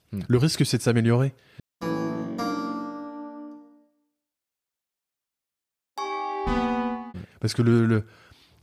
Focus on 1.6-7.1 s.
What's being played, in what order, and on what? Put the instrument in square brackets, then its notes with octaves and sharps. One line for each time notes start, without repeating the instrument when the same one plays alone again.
[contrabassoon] F#1 [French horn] A2 [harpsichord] E3
[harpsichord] A#3 [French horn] D4
[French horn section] C4 D#4 G4 [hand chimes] G#5 C#6
[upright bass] A#3 [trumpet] B3